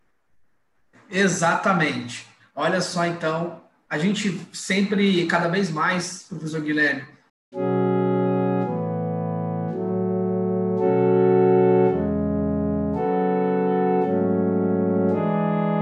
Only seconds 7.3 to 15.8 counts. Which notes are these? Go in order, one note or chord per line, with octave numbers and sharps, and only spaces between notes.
B2 F#3 C#4 G#4
A2 E3 B3
A2 F#3 A3
B2 F#3 C#4 F#4 A4
E2 C#3 G#3
C#3 F#3 B3 F#4 A4
G#2 F#3 A3 C#4
E3 G#3 D4 G#4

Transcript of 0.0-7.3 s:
Exatamente. Olha só, então, a gente sempre, cada vez mais, professor Guilherme,